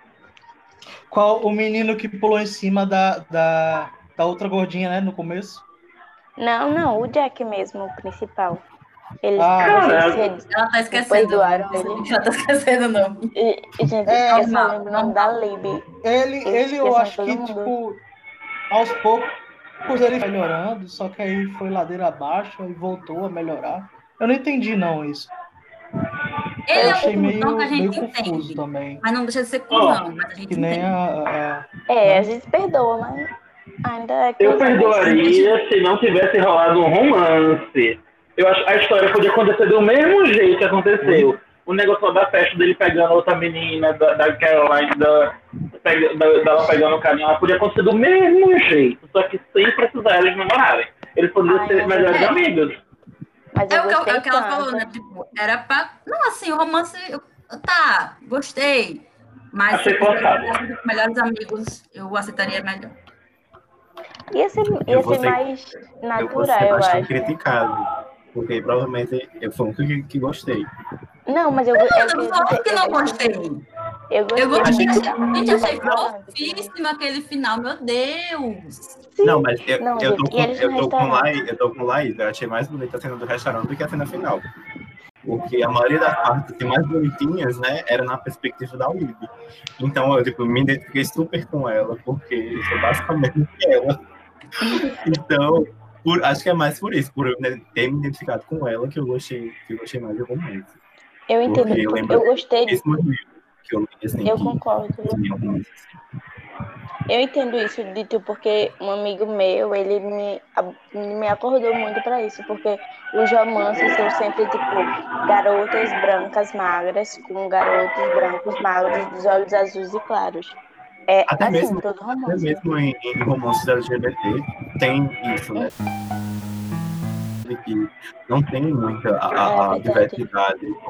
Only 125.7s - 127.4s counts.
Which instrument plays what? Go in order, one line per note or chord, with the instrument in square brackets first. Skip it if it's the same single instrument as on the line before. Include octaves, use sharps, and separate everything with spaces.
[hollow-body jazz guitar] G#2
G5
G#2 F#5
G#2
E3
A2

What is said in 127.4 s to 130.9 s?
De que não tem muita a, a- É diversidade.